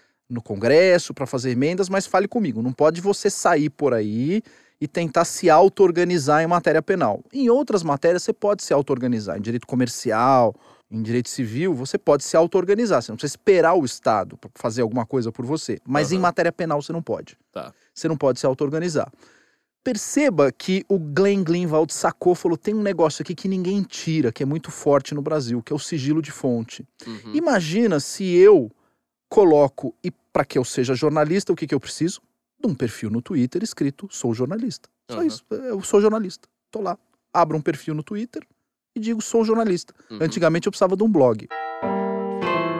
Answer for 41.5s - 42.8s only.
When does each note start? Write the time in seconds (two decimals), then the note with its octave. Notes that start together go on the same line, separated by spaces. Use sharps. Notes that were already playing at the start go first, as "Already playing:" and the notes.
Already playing: E4 A#4 E5 G5
41.82 G3 A#3
42.42 F3 A3 E4 A4 C5
42.54 E3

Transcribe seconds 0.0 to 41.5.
no Congresso para fazer emendas, mas fale comigo. Não pode você sair por aí e tentar se auto-organizar em matéria penal. Em outras matérias você pode se auto-organizar, em direito comercial, em direito civil, você pode se auto-organizar, você não precisa esperar o Estado para fazer alguma coisa por você. Mas uhum. em matéria penal você não pode. Tá. Você não pode se auto-organizar. Perceba que o Glenn Greenwald sacou, falou: tem um negócio aqui que ninguém tira, que é muito forte no Brasil, que é o sigilo de fonte. Uhum. Imagina se eu coloco, e para que eu seja jornalista, o que, que eu preciso? De um perfil no Twitter escrito sou jornalista. Só uhum. isso. Eu sou jornalista. Tô lá. Abro um perfil no Twitter e digo sou jornalista. Uhum. Antigamente eu precisava de um blog.